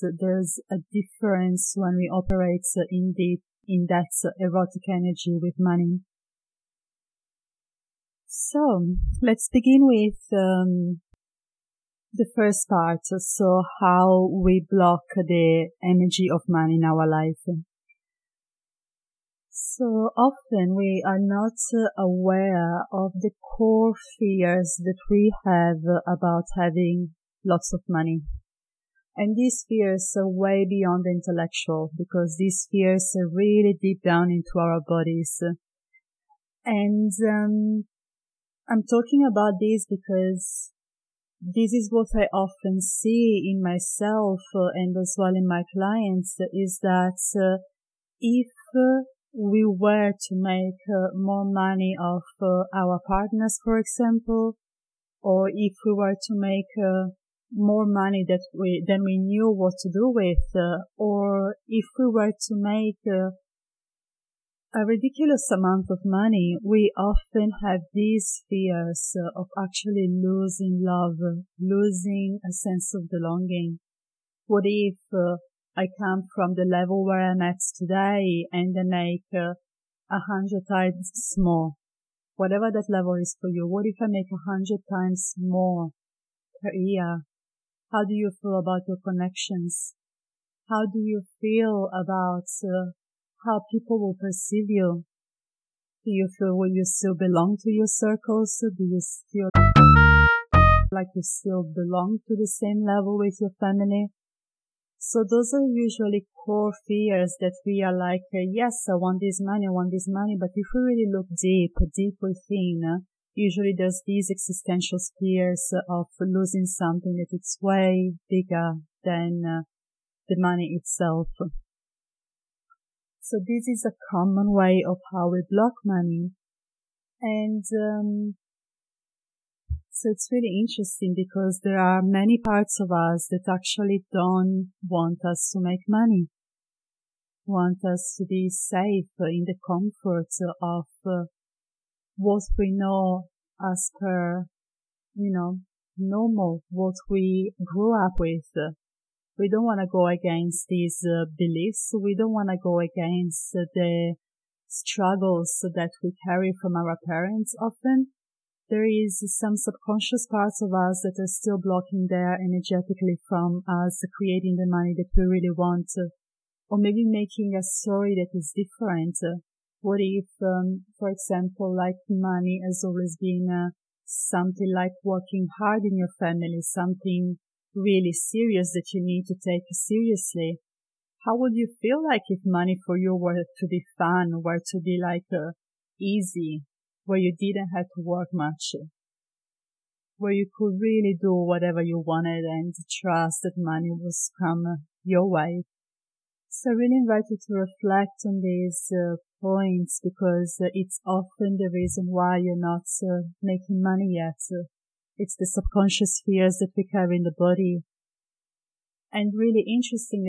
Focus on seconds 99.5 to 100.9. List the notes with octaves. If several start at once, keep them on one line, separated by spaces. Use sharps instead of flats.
G1 E5
D2 E6
A#4
F1 D#5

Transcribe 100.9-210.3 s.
like you still belong to the same level with your family? So those are usually core fears that we are like, yes, I want this money, I want this money. But if we really look deep, deep within, usually there's these existential fears of losing something that it's way bigger than uh, the money itself. So this is a common way of how we block money. And um, so it's really interesting because there are many parts of us that actually don't want us to make money, want us to be safe in the comfort of uh, what we know as per, you know, normal, what we grew up with. We don't want to go against these uh, beliefs. We don't want to go against uh, the struggles that we carry from our parents often. There is some subconscious parts of us that are still blocking there energetically from us creating the money that we really want, or maybe making a story that is different. What if, um, for example, like money has always been uh, something like working hard in your family, something really serious that you need to take seriously. how would you feel like if money for you were to be fun, were to be like uh, easy, where you didn't have to work much, where you could really do whatever you wanted and trust that money will come your way. So I really invite you to reflect on these uh, points because uh, it's often the reason why you're not uh, making money yet. it's the subconscious fears that we carry in the body and really interesting